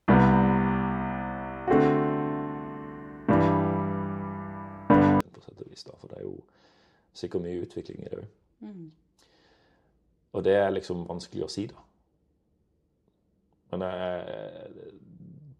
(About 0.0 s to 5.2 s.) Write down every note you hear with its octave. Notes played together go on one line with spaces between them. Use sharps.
C2 C3 G3 B3
D3 A3 C4 F#4
G2 E3 G3
G2 D3 G3 B3